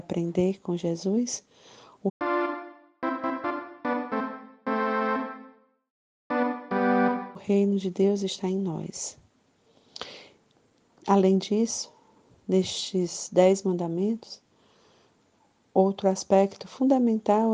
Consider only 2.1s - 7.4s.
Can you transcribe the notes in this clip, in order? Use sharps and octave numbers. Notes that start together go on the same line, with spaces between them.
D4 F4
C4 E4
C4 E4
D4 F4
B3 D4
A3 C4
A3 C4
B3 D4
G3 B3